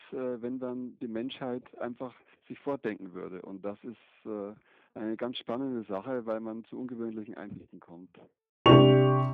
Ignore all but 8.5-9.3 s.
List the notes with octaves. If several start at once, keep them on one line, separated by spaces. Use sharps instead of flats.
C3 D4 G4 C#6 F7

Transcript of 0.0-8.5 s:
äh, wenn dann die Menschheit einfach sich fortdenken würde. Und das ist äh, eine ganz spannende Sache, weil man zu ungewöhnlichen Einsichten kommt.